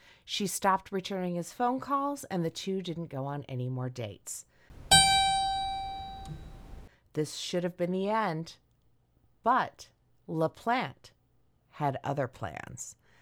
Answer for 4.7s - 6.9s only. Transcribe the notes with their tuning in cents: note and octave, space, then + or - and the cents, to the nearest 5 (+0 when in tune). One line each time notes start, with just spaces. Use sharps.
G5 -15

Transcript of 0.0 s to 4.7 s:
she stopped returning his phone calls and the two didn't go on any more dates.